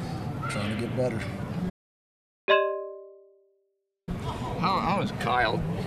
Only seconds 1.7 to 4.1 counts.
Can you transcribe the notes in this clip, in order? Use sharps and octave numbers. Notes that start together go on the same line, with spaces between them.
G4 D5 D#5 C6 G#6 E7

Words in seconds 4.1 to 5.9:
How, how is Kyle